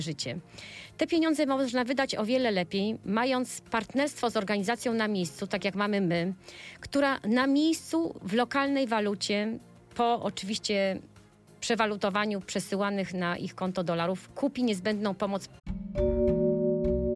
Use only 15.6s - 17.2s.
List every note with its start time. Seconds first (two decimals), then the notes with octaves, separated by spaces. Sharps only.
15.67 F#3 G#3
15.95 G1 C#2 A#3 F#4 D5
16.27 E3 G#3
16.84 C2 F3